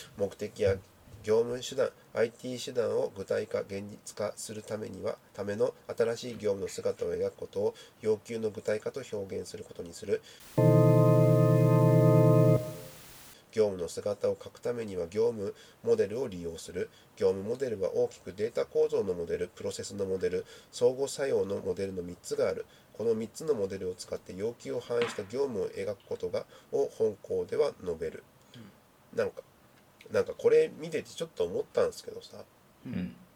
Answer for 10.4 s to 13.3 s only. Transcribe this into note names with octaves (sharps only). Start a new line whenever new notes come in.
B2 D#3 E3 A4 C5 D#5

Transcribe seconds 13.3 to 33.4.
業務の姿を書くためには業務モデルを利用する。業務モデルは大きくデータ構造のモデルプロセスのモデル相互作用のモデルの3つがある。この3つのモデルを使って要求を反映した業務を描くことがを本校では述べる、なんかなんかこれ見ててちょっと思ったんですけどさ。うん